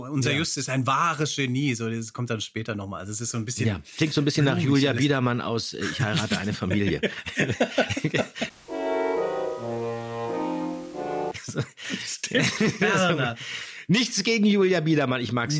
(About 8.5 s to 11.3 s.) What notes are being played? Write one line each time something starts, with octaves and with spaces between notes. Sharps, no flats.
C#4 E4 F#4 A4 A#4
D#3 F#3 G4 B4 C5 D#5
A#2
F3 C4 D#4
G2 D3 F3 G#3 D4 F#4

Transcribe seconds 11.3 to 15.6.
Werner. Nichts gegen Julia Biedermann, ich mag sie.